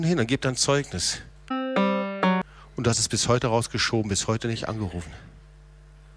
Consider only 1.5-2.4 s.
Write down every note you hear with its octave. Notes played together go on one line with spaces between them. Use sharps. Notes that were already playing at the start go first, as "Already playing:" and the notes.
Already playing: C4
G3
F#3